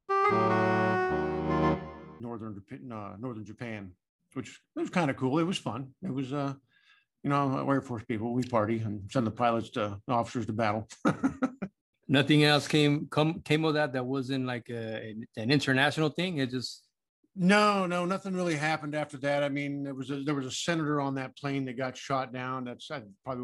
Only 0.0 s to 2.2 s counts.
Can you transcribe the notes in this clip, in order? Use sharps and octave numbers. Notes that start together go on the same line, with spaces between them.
G4
G#4
A2 F#3 G4
F#4
D#2 D#3 F#3
F4
F4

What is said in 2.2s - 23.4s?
northern, uh, northern Japan, which was kind of cool. It was fun. It was, uh, you know, Air Force people, we party and send the pilots to officers to battle. Nothing else came come came of that that wasn't like a, an international thing. It just no, no, nothing really happened after that. I mean, there was a, there was a senator on that plane that got shot down. That's probably